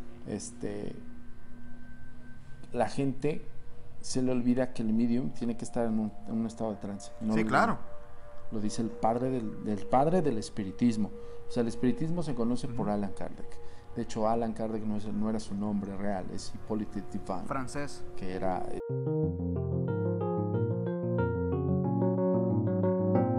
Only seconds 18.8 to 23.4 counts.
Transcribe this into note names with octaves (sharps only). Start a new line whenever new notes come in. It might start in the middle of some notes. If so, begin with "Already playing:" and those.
Already playing: A#4
C3
D#3
F2
F2
C3
F3
G#2 A#4
F3
F3 G#4
G#2
A#2 A#4
F3
F3 C5
A#2
F2 A#4
F2
C#3 F#4
F#3
A#2 C#4
F#3
F#3
A#2
G#2
F#3
F#3
G#2
A#2 C4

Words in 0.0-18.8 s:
Este, la gente se le olvida que el medium tiene que estar en un, estado de trance. sí, claro. Lo dice el padre del, padre del espiritismo. O sea, el espiritismo se conoce por Alan Kardec. De hecho, Alan Kardec no, es, no era su nombre real, es Hippolyte Divin. Francés. Que era,